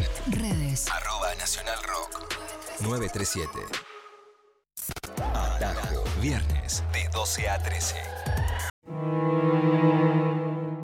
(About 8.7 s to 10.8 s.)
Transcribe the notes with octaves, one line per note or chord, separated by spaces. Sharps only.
D#3 E3